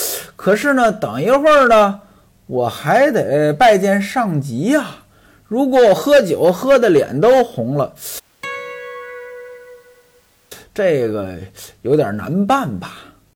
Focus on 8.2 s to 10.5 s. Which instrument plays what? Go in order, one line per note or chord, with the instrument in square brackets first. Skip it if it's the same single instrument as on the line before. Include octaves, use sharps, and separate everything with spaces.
[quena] B4 [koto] C#5